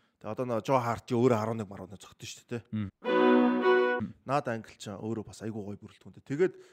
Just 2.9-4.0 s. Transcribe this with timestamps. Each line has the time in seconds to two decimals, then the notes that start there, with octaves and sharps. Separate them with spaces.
3.05 F#3 B3 D#4 F#4 B4
3.62 F#4 B4